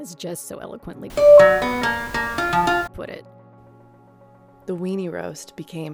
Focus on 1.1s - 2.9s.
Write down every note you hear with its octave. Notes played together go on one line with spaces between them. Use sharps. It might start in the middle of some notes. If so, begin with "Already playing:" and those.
D5
F#3
B3
A#3
A#3
F4
F3
F4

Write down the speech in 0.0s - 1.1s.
as Jess so eloquently